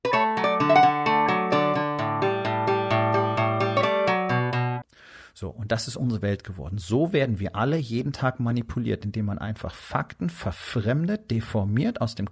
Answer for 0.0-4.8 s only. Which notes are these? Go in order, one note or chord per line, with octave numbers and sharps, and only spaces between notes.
B4
A3 C#5
F#3
D5
D3
E5
F#5
D3
A3
F#3
D3 D5
D3
A2
G3
A2
G3
A2
G3
A2
G3
C#5
A3 D5
F#3
B2
B2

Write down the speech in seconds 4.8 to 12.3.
So, und das ist unsere Welt geworden. So werden wir alle jeden Tag manipuliert, indem man einfach Fakten verfremdet, deformiert, aus dem